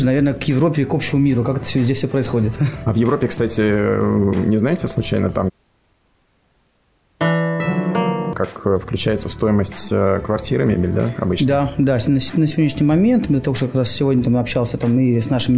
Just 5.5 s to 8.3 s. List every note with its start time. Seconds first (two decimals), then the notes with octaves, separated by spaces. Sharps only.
7.21 E3 D4
7.60 D3 F3 F#3 E5
7.95 A#3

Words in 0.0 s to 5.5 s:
наверное, к Европе и к общему миру, как это все здесь все происходит. А в Европе, кстати, не знаете случайно там,